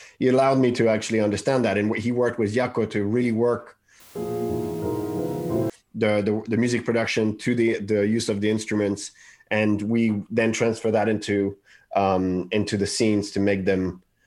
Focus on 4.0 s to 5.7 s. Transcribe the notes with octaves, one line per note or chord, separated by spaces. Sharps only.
A#2 F3 G#4
G#2 E3
G#2 E3 A#4
E2 C#3 F3 B4
A2 E3 C5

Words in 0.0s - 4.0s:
he allowed me to actually understand that, and he worked with Jaakko to really work